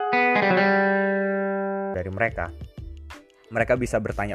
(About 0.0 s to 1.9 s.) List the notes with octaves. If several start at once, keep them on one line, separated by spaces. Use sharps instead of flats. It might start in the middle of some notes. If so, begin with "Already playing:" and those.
Already playing: G#4 F#5
B3
G#3
G3
F#3
G3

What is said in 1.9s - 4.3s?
dari mereka mereka bisa bertanya